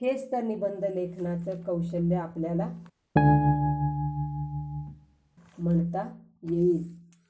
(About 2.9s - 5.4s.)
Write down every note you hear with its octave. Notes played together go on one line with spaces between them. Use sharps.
C#2 D3 G#5